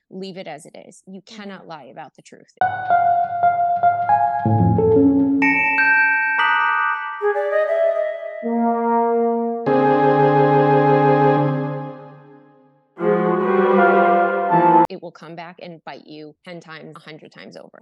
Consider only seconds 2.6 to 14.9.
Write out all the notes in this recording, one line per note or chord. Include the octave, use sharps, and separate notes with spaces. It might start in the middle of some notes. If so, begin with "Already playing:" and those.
F#5
F5
F5
F5
G#5
A2
F2
A4
C#4
A5 A#6 C#7 D7 E7
G6
A#5 D6 D#6 F#6 B6 F#7
G#4
D5
D#5
E5
D#5
A#3
D3 C4 G#4
F3 G#3 F#4
G3 B4 C5
F4
E3 F3 A#3 A5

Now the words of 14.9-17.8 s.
It will come back and bite you 10 times, 100 times over.